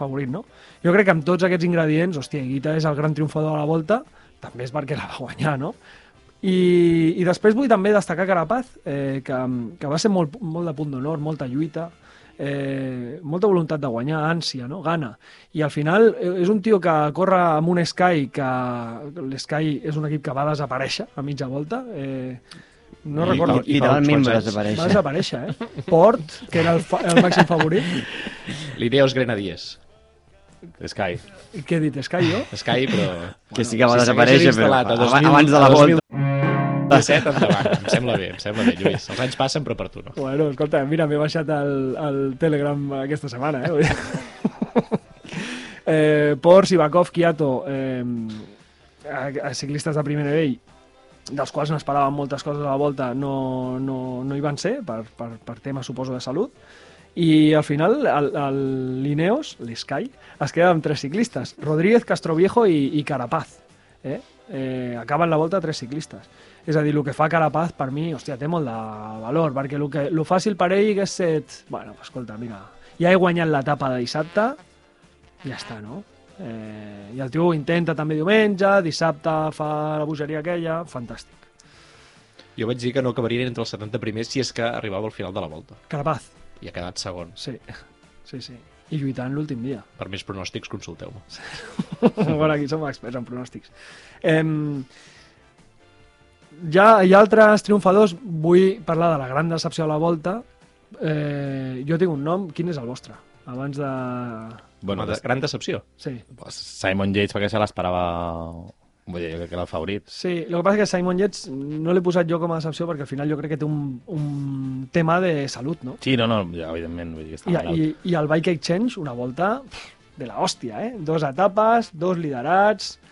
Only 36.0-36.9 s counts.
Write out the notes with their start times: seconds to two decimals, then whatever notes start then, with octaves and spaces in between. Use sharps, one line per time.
36.13 C#3
36.43 D#3 F3 G#3